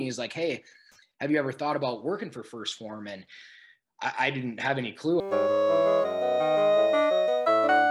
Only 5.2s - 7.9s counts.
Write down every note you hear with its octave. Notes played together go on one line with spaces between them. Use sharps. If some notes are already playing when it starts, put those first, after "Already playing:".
Already playing: G3
G#2 C#5
G#2
E3
G#3
F#2 D#5
B3
D#3
G#3
A2
D4
F#3
B3
A2 E5
D4
F#5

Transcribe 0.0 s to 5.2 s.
He's like, "Hey, have you ever thought about working for 1st Phorm?" And I, I, didn't have any clue.